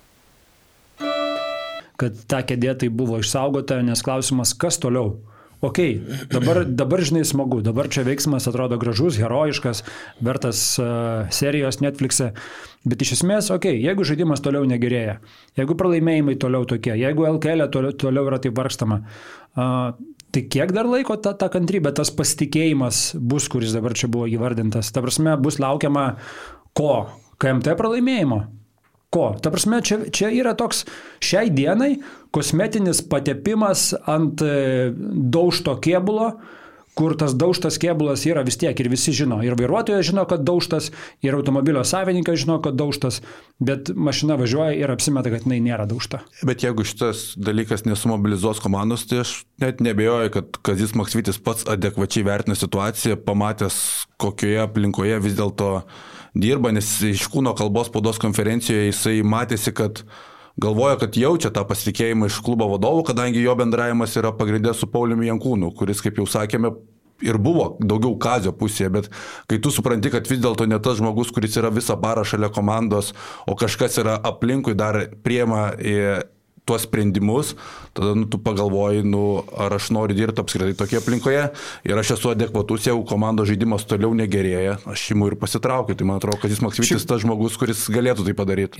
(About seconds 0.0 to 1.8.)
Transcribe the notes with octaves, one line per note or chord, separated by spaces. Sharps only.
D4 D5 E5
D5